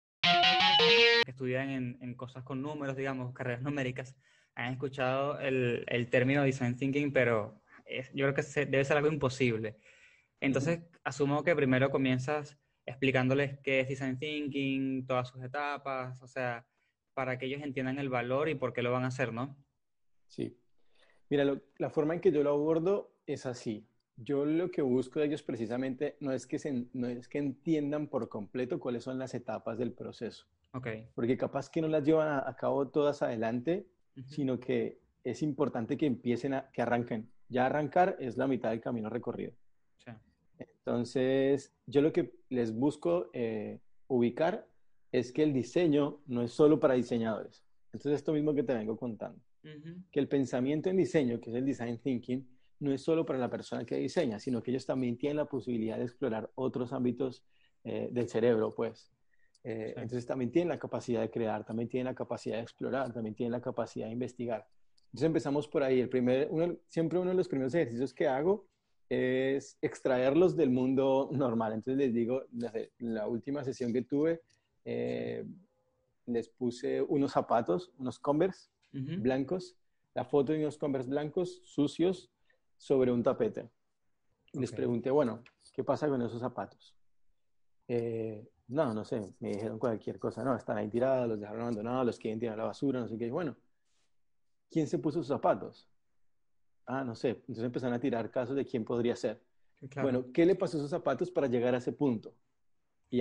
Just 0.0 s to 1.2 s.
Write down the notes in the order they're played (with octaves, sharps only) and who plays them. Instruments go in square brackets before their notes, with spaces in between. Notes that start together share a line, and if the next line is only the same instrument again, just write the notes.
[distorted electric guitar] F3 [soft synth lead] F5
[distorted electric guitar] F3 [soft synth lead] F#5
[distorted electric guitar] F#3 [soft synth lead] G#5
[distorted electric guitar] F3 [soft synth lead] A#4
[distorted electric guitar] G#3
A#3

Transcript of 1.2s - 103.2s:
que estudian en, en cosas con números, digamos, carreras numéricas, han escuchado el, el término design thinking, pero es- yo creo que se- debe ser algo imposible. Entonces, asumo que primero comienzas explicándoles qué es design thinking, todas sus etapas, o sea, para que ellos entiendan el valor y por qué lo van a hacer, ¿no? Sí. Mira, lo- la forma en que yo lo abordo es así. Yo lo que busco de ellos precisamente no es que, se, no es que entiendan por completo cuáles son las etapas del proceso, Ok. porque capaz que no las llevan a, a cabo todas adelante, Sino que es importante que empiecen a, que arranquen. Ya arrancar es la mitad del camino recorrido. Sí. Entonces, yo lo que les busco eh, ubicar es que el diseño no es solo para diseñadores. Entonces, esto mismo que te vengo contando que el pensamiento en diseño, que es el design thinking, no es solo para la persona que diseña, sino que ellos también tienen la posibilidad de explorar otros ámbitos eh, del cerebro, pues. Eh, Sí. Entonces también tienen la capacidad de crear, también tienen la capacidad de explorar, también tienen la capacidad de investigar. Entonces empezamos por ahí. El primer, uno- siempre uno de los primeros ejercicios que hago es extraerlos del mundo normal. Entonces les digo, la, la última sesión que tuve, eh, les puse unos zapatos, unos Converse, Ujú. blancos, la foto de unos Converse blancos sucios sobre un tapete. Y les pregunté, bueno, ¿qué pasa con esos zapatos? Eh, no, no sé, me dijeron cualquier cosa, no, están ahí tirados, los dejaron abandonados, los quieren tirar a la basura, no sé qué. Y Bueno, ¿quién se puso sus zapatos? Ah, no sé. Entonces empezaron a tirar casos de quién podría ser. Claro. Bueno, ¿qué le pasó a esos zapatos para llegar a ese punto? Y